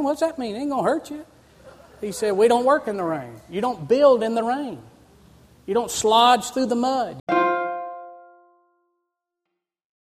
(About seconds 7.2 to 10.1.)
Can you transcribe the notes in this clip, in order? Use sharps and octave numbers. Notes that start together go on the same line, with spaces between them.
F4 C5 F5